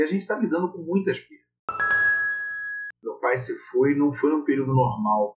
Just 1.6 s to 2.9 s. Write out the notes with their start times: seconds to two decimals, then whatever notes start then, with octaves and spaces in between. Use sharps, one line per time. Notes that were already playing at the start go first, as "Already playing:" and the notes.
1.69 E6
1.80 G#6
1.91 G#6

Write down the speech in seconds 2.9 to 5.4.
Meu pai se foi, não foi um período normal.